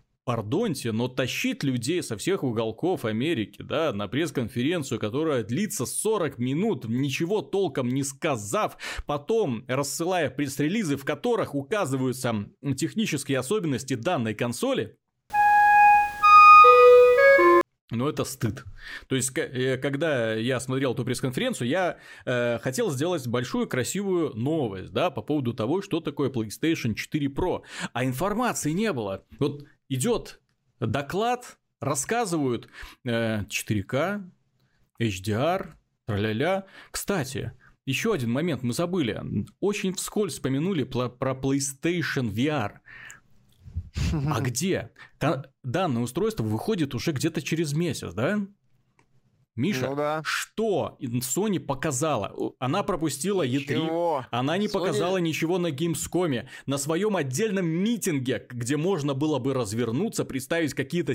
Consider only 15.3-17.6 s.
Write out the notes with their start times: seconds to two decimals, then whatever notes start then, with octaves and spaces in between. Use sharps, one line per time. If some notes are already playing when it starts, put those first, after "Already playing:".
15.34 G#5
16.23 D#6
16.64 B4
17.18 C#5
17.38 F4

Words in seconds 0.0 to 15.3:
Пардоньте, но тащить людей со всех уголков Америки, да, на пресс-конференцию, которая длится 40 минут, ничего толком не сказав, потом рассылая пресс-релизы, в которых указываются технические особенности данной консоли,